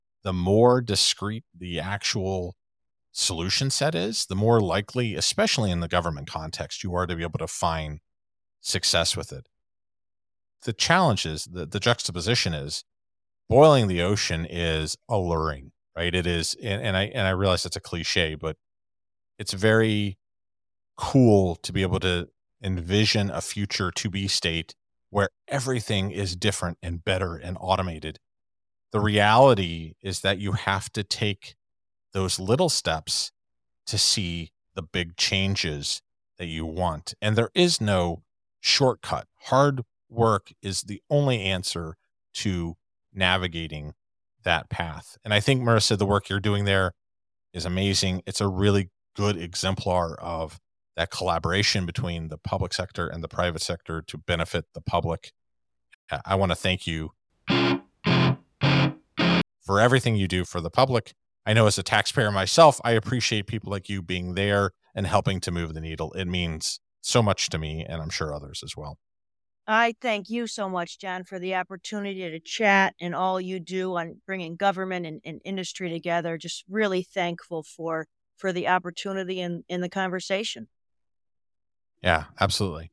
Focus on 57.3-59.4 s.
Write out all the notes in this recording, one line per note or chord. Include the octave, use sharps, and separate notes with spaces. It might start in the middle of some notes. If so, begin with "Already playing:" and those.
G3 C#4 F4
C3 F3 G#3
C#3 F3 C4 D#4
F3 G#3 C4 D#4